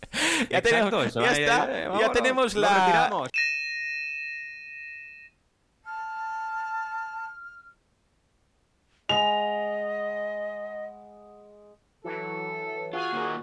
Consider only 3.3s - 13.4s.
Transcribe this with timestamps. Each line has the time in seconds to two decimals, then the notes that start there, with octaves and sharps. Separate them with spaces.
3.34 A#6 D#7 E7
5.85 A5 F6
9.09 G#3 D#5 F#5 B5 F7
12.04 E3 F#3 A4
12.93 F4 F#4 G#4 F5 G#5
13.13 A#2 D#3 A#4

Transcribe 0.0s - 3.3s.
Ya, Exacto, tenemos, eso, ya está, ya tenemos la...